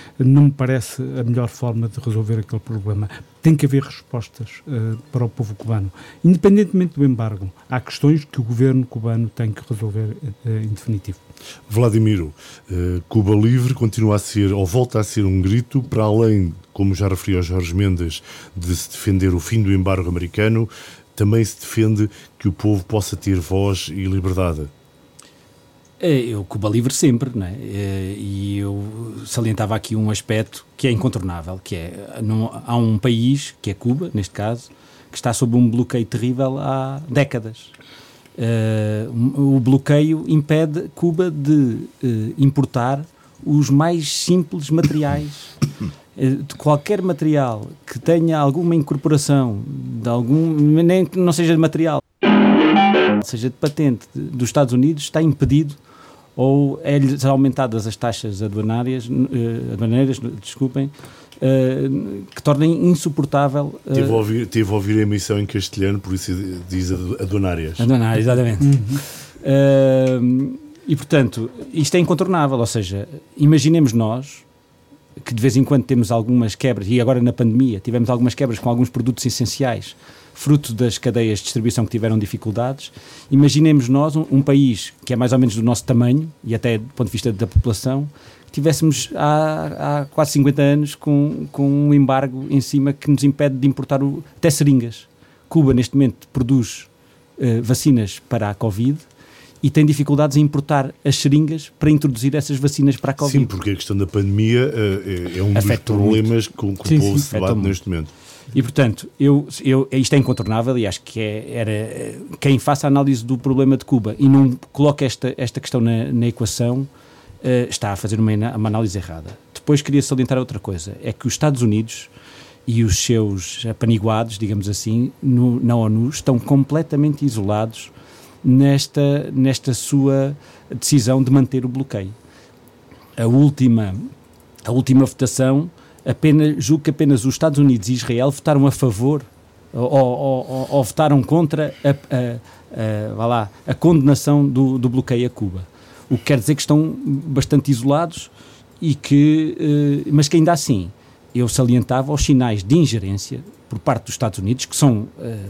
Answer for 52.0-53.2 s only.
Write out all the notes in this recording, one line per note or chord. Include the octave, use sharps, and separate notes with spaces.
G#3 B3 D4 F4 G4
D#4 F4 A4 A#4
G#3 G5
F#4 A4 C5
G#2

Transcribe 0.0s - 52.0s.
não me parece a melhor forma de resolver aquele problema. Tem que haver respostas uh, para o povo cubano. Independentemente do embargo, há questões que o governo cubano tem que resolver uh, em definitivo. Vladimiro, uh, Cuba Livre continua a ser, ou volta a ser um grito, para além, como já referiu Jorge Mendes, de se defender o fim do embargo americano, também se defende que o povo possa ter voz e liberdade. É, eu Cuba livre sempre, não é? é? E eu salientava aqui um aspecto que é incontornável, que é, não, há um país, que é Cuba, neste caso, que está sob um bloqueio terrível há décadas. Uh, o bloqueio impede Cuba de uh, importar os mais simples materiais de qualquer material que tenha alguma incorporação de algum, nem que não seja de material,